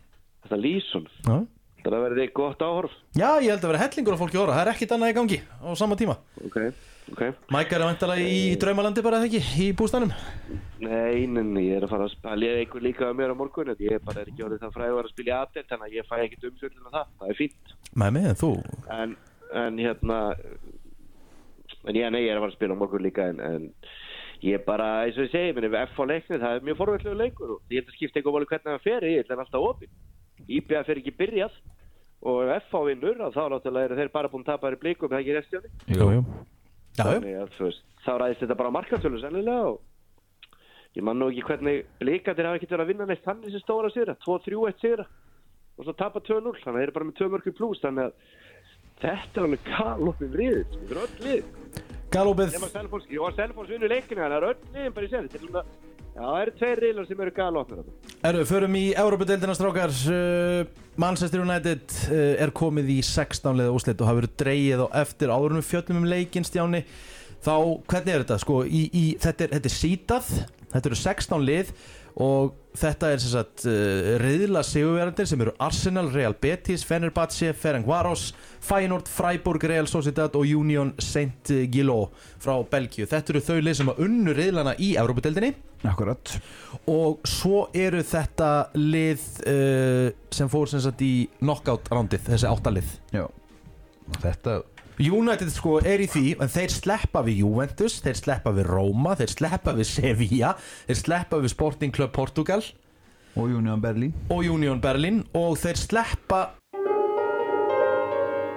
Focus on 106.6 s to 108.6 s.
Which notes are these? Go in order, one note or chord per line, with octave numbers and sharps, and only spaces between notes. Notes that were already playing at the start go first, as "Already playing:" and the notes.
G4
G#4
A#4
A#4
G#4
C5
A#4
C#5